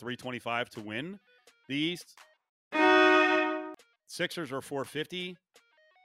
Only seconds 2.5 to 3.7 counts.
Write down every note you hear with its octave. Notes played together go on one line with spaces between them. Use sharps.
D#4 F#4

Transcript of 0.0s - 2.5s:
325 to win the East?